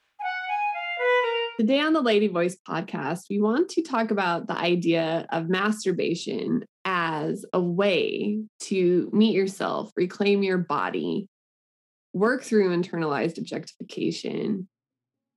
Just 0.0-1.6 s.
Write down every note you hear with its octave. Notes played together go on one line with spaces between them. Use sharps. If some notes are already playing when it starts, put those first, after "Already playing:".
G#5
F#5
G#5
F5
B4
A#4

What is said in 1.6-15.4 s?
Today on the Lady Voice podcast, we want to talk about the idea of masturbation as a way to meet yourself, reclaim your body, work through internalized objectification,